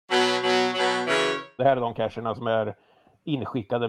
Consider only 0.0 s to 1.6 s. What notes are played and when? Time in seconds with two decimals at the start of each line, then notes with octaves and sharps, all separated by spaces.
0.11 B2 F#3
0.42 B2 F#3
0.75 B2 F#3
1.07 F#2 C#3 E3 C#5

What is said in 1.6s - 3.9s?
det här är de cacherna som är inskickade